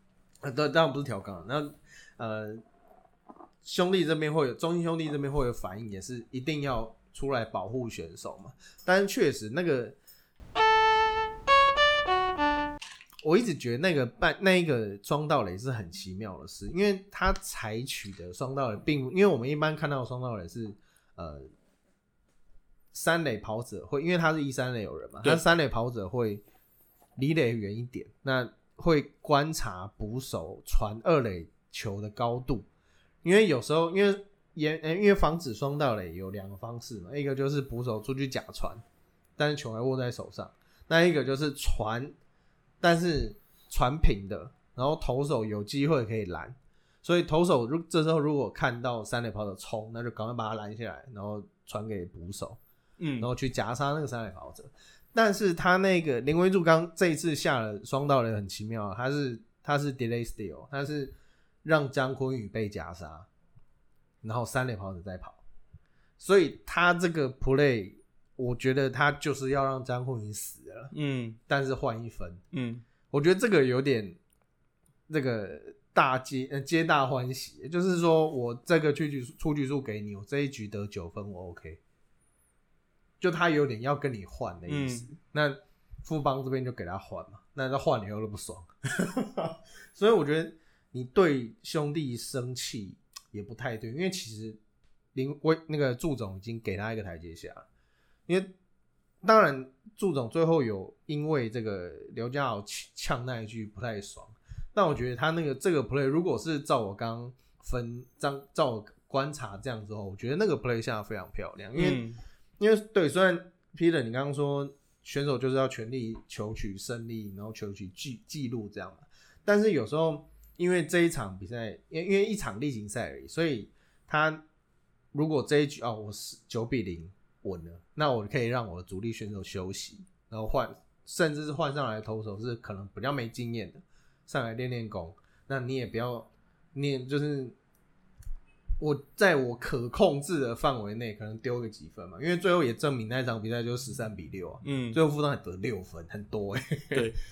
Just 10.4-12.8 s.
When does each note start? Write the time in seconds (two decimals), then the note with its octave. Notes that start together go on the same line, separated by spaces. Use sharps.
10.56 A4
11.47 C#5
11.77 D5
12.08 F#4
12.38 D4